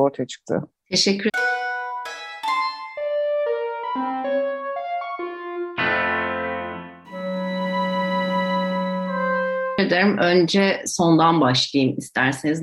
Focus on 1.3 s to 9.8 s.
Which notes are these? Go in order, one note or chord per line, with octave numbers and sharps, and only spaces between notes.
B4 F#5
E5 G#5
A5 C6
D5
A#4
B5
C4
C#5
F5
C#6
F4
F2 A3 B3 C4 E4 F4
F#3 B5
C5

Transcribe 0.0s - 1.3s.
ortaya çıktı? Teşekkür